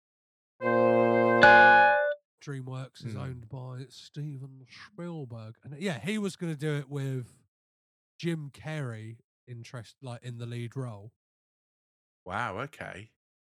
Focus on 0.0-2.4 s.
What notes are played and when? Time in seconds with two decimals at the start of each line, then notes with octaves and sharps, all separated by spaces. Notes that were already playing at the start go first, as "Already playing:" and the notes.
0.62 A#2 C5
1.43 D5 G#5 F#6